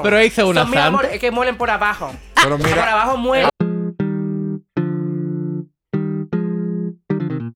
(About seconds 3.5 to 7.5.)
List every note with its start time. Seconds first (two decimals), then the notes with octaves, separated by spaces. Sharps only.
3.60 F3 G#3
4.00 D#3 G3
4.77 D3 F3
5.93 D#3 G3
6.33 F3 G#3
7.10 D#3 G3
7.20 D3 F3
7.30 C3 D#3
7.40 A#2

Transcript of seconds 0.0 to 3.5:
Pero es una Son, mi amor, es que muelen por abajo. Pero mira, abajo mueren.